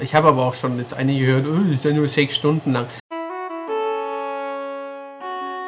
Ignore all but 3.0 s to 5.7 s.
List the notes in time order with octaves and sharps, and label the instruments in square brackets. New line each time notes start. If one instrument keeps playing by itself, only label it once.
[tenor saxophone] E4
F#4
E4
[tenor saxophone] C#4 [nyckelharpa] A4
[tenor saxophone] C#4 [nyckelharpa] F#4
[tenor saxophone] C#4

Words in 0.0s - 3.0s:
Ich habe aber auch schon jetzt einige gehört, oh, ist ja nur sechs Stunden lang.